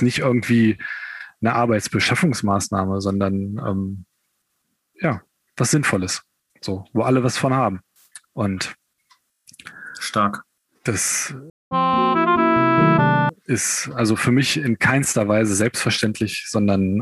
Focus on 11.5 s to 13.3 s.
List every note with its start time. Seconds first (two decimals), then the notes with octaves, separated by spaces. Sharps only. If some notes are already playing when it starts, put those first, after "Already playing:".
11.72 F3 C4
11.93 A#3 C#4 F#4
12.14 F3 E4
12.26 F4
12.36 A#3 C#4 E4 F#4
12.56 C3
12.78 D#3 F#3 A3
12.98 C3 D4